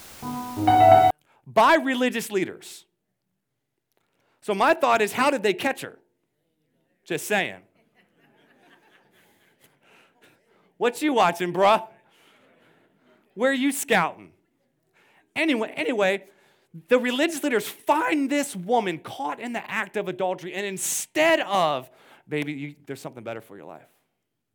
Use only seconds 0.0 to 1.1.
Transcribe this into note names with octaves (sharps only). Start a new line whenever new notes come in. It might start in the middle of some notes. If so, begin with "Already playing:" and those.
B3
G#2
F#5
E5
F#5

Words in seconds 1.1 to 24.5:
by religious leaders. So my thought is, how did they catch her? Just saying. What you watching, bruh? Where are you scouting? Anyway, anyway, the religious leaders find this woman caught in the act of adultery, and instead of, baby, you, there's something better for your life.